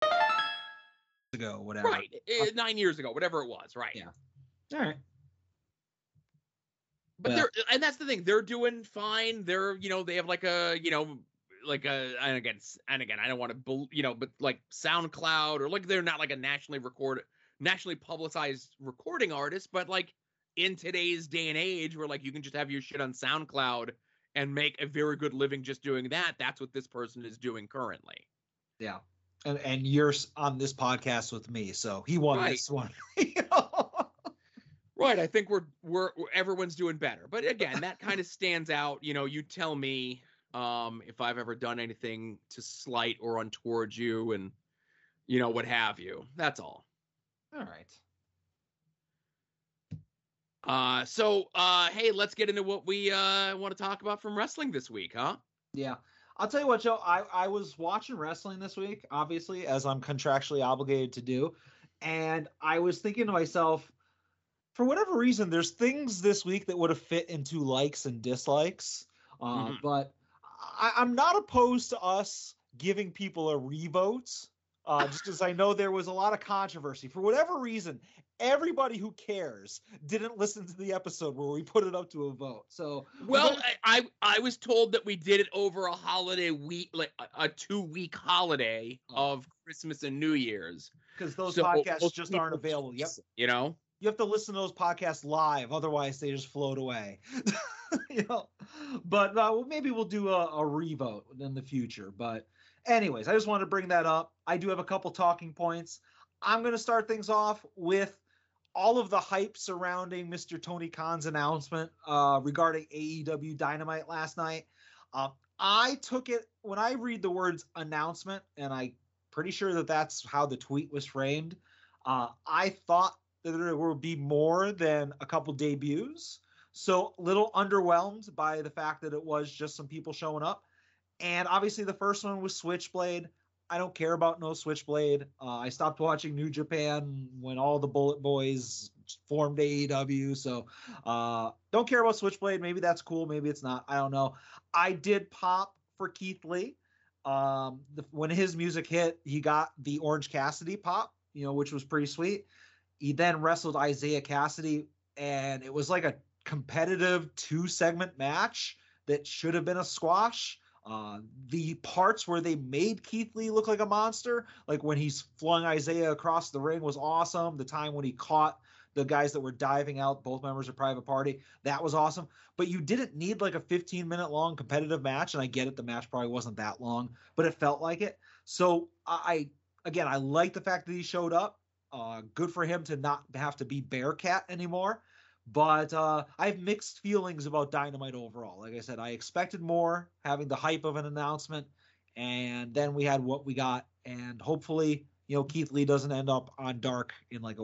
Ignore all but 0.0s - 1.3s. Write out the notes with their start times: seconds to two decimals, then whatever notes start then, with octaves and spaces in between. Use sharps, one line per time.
0.02 D#5
0.11 F5
0.20 A5
0.29 E6
0.38 G#6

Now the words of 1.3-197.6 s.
ago, whatever. Right. Uh, Nine years ago, whatever it was. Right. Yeah. All right. But well, they're and that's the thing. They're doing fine. They're you know they have like a you know like a and again and again I don't want to you know but like SoundCloud or like they're not like a nationally recorded nationally publicized recording artist but like in today's day and age where like you can just have your shit on SoundCloud and make a very good living just doing that that's what this person is doing currently. Yeah. And and you're on this podcast with me so he won right. this one. Right, I think we're we're everyone's doing better. But again, that kind of stands out, you know, you tell me um, if I've ever done anything to slight or untoward you and, you know, what have you. That's all. All right. Uh, so, uh, hey, let's get into what we uh, want to talk about from wrestling this week, huh? Yeah. I'll tell you what, Joe. I, I was watching wrestling this week, obviously, as I'm contractually obligated to do. And I was thinking to myself, for whatever reason, there's things this week that would have fit into likes and dislikes. Uh, Mhm. But I, I'm not opposed to us giving people a revote. Uh, just because I know there was a lot of controversy. For whatever reason, everybody who cares didn't listen to the episode where we put it up to a vote. So Well, I, I I was told that we did it over a holiday week, like a, a two week holiday Oh. of Christmas and New Year's. because those So podcasts just aren't available. Yep. You know. you have to listen to those podcasts live otherwise they just float away you know but uh, maybe we'll do a, a revote in the future. But anyways i just wanted to bring that up. I do have a couple talking points. I'm going to start things off with all of the hype surrounding mr tony khan's announcement uh, regarding aew dynamite last night. Um, i took it when i read the words announcement and i pretty sure that that's how the tweet was framed uh, i thought that there would be more than a couple debuts. So, little underwhelmed by the fact that it was just some people showing up. And obviously, the first one was Switchblade. I don't care about no Switchblade. Uh, I stopped watching New Japan when all the Bullet Boys formed AEW. So, uh, don't care about Switchblade. Maybe that's cool. Maybe it's not. I don't know. I did pop for Keith Lee. Um, the, when his music hit, he got the Orange Cassidy pop, you know, which was pretty sweet. He then wrestled Isiah Kassidy, and it was like a competitive two segment match that should have been a squash. Uh, the parts where they made Keith Lee look like a monster, like when he's flung Isiah across the ring, was awesome. The time when he caught the guys that were diving out, both members of Private Party, that was awesome. But you didn't need like a 15 minute long competitive match, and I get it, the match probably wasn't that long, but it felt like it. So I, again, I like the fact that he showed up. Uh, good for him to not have to be Bearcat anymore. But uh, I have mixed feelings about Dynamite overall. Like I said, I expected more, having the hype of an announcement, and then we had what we got. And hopefully, you know, Keith Lee doesn't end up on Dark in like a